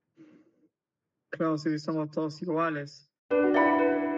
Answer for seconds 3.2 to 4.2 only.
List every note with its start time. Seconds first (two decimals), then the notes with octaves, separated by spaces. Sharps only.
3.30 D4 B4
3.43 F#4
3.54 E4 D5 F#5 B5
3.79 B4